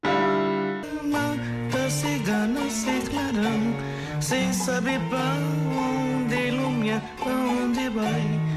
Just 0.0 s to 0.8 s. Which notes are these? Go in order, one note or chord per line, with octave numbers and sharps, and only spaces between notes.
D3 G3 E4 F4